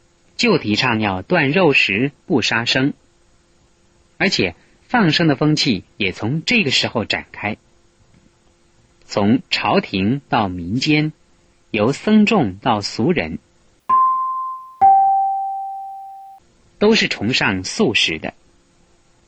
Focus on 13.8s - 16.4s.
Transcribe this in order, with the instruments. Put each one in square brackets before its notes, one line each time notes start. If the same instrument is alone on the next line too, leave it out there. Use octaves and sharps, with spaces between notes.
[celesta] C6
G5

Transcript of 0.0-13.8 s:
就提倡要断肉食，不杀生，而且放生的风气也从这个时候展开。从朝廷到民间，由僧众到俗人，